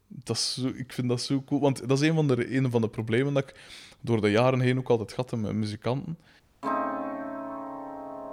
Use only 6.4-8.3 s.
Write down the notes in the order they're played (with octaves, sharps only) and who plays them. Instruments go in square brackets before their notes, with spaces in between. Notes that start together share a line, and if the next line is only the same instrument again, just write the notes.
[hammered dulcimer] C#3 A3 C4 D#4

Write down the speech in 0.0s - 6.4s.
Dat is zo, ik vind dat zo cool. Want dat is een van, de, een van de problemen dat ik door de jaren heen ook altijd had met muzikanten.